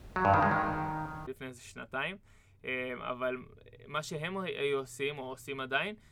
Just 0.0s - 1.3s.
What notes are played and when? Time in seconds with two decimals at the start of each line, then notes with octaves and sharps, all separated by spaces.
0.16 F#3
0.25 G2
0.34 D#3
0.42 G#3
0.51 D#3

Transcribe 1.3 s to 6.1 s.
לפני איזה שנתיים, אבל מה שהם היו עושים, או עושים עדיין,